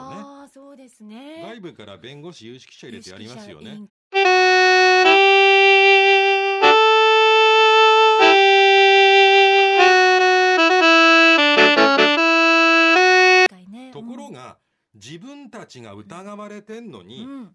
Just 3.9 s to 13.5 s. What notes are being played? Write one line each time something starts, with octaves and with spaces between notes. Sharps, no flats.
G4
F#4
E4 G4
D4 F#4 A4
E4 G4
F#4
F#4
E4
F#4
E4
D4
F#3 A3 D4
E3 A3 C#4
F#3 A3 D4
E4
F#4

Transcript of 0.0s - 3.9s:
ああそうですね。外部から弁護士有識者入れてやりますよ有識者委員ね。